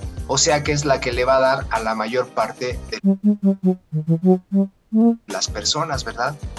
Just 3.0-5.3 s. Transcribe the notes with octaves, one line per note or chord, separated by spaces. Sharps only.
G3
G#3
G3
F#3
D#3
E3
F#3
G3
A3
A#3